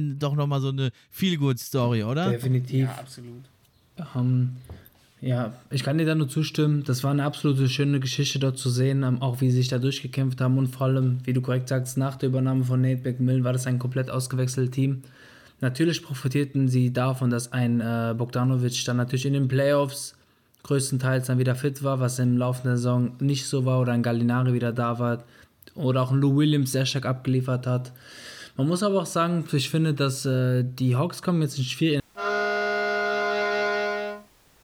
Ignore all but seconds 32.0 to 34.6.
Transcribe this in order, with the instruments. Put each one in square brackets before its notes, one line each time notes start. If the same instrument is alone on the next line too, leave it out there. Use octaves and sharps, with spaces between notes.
[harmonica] G#3 F5